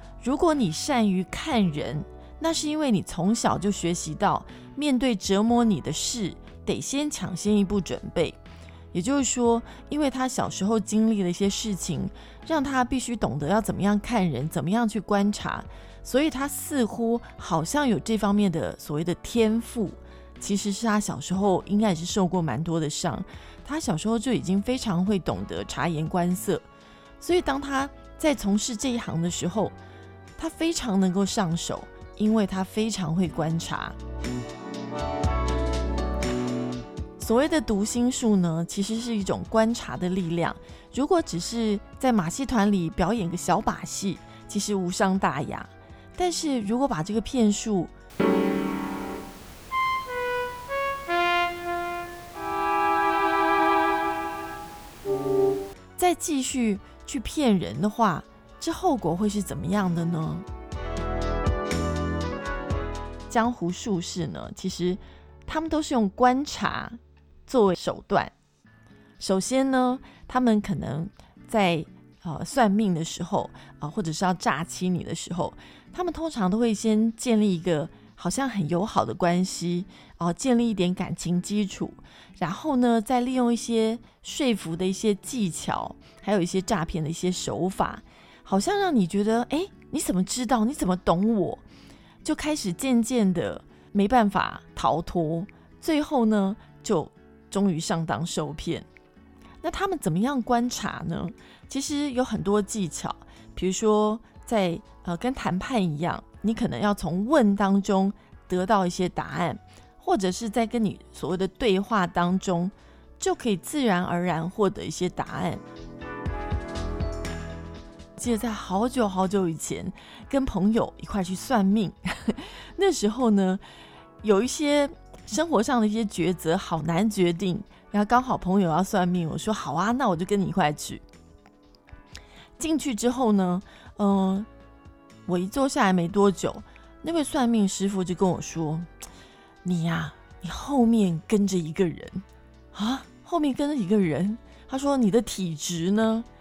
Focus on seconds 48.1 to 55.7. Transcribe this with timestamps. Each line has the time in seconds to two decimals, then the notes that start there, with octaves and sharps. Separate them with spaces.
48.19 D#3 F#3 G3 A3 C#4
49.72 C6
50.09 B4
50.70 C#5
51.09 F4
51.66 F4
52.38 E4 G4 G#5
55.06 C#3 D4 G4